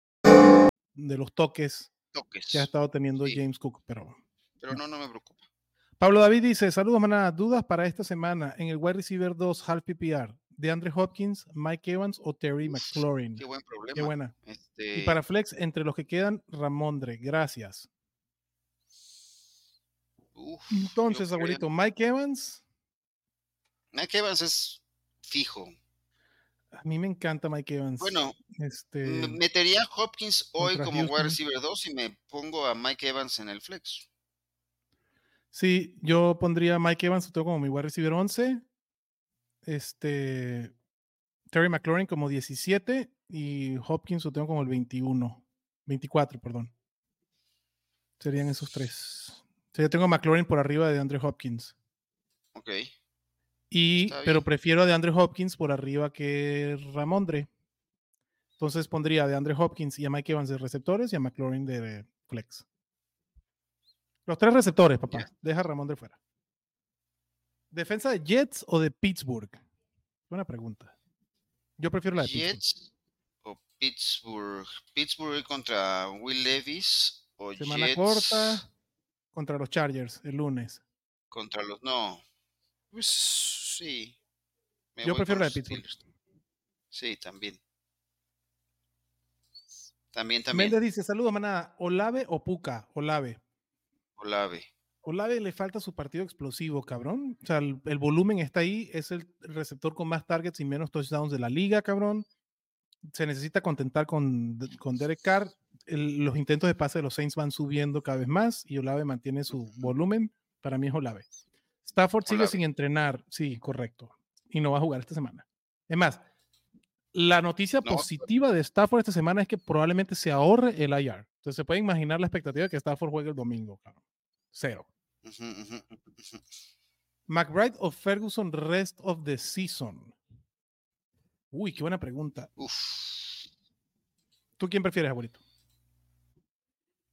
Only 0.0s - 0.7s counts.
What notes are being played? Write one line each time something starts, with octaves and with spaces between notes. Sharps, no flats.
A1 G2 E3 A3 C4 F#5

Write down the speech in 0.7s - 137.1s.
de los toques Toques. que ha estado teniendo. James Cook. Pero Pero no, no me preocupa. Pablo David dice: Saludos, manada. Dudas para esta semana en el wide receiver 2 half PPR de Andre Hopkins, Mike Evans o Terry McLaurin. Qué buen problema. Qué buena. Este, Y para Flex, entre los que quedan, Ramondre. Gracias. uf, Entonces, creo- abuelito, Mike Evans. Mike Evans es fijo. A mí me encanta Mike Evans. Bueno, este, metería a Hopkins hoy como wide receiver 2 y me pongo a Mike Evans en el flex. Sí, yo pondría a Mike Evans como mi wide receiver 11. Este, Terry McLaurin como 17 y Hopkins lo tengo como el 21. 24, perdón. Serían esos tres. O sea, yo tengo a McLaurin por arriba de Andre Hopkins. Ok. Y, pero prefiero a de Andre Hopkins por arriba que Ramondre. Entonces pondría a de Andre Hopkins y a Mike Evans de receptores y a McLaurin de flex. Los tres receptores, papá. Deja a Ramondre fuera. ¿Defensa de Jets o de Pittsburgh? Buena pregunta. Yo prefiero la de Pittsburgh. Jets o Pittsburgh. Pittsburgh contra Will Levis o Semana Jets corta contra los Chargers el lunes. contra los. No. Pues sí. Me Yo prefiero la de Pittsburgh. Steelers. Sí, también. También, también. Méndez dice, saludos, manada. Olave o Puka, Olave. Olave. Olave le falta su partido explosivo, cabrón. O sea, el, el, volumen está ahí, es el receptor con más targets y menos touchdowns de la liga, cabrón. Se necesita contentar con, con Derek Carr. El, los intentos de pase de los Saints van subiendo cada vez más y Olave mantiene su volumen. Para mí es Olave. Stafford sigue sin entrenar, sí, correcto. Y no va a jugar esta semana. Es más, la noticia No. positiva de Stafford esta semana es que probablemente se ahorre el IR. Entonces se puede imaginar la expectativa de que Stafford juegue el domingo, cabrón. Cero. McBride o Ferguson rest of the season. Uy, qué buena pregunta. Uf. ¿Tú quién prefieres, abuelito?